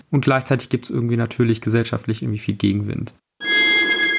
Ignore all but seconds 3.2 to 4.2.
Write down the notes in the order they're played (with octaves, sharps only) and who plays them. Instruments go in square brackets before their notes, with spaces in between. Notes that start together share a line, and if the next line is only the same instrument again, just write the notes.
[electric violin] G#6 C7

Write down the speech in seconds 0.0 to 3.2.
Und gleichzeitig gibt es irgendwie natürlich gesellschaftlich irgendwie viel Gegenwind.